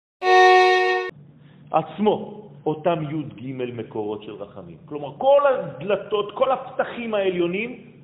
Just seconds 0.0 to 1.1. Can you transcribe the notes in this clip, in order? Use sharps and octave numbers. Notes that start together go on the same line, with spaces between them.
F#4 A#4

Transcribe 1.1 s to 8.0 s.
עצמו, אותם י' ג' מקורות של רחמים. כלומר, כל הדלתות, כל הפתחים העליונים